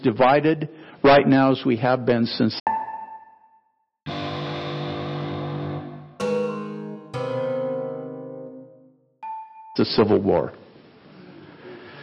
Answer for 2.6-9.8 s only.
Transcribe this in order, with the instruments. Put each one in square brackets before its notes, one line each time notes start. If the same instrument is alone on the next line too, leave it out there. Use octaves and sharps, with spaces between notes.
[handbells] A5
[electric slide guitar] D3 B3 F4
[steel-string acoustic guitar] D#3 G#3 D#4 [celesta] B4 C#6
[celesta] C6
[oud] C3 D#3 B3
[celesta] A5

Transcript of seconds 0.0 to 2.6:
divided right now as we have been since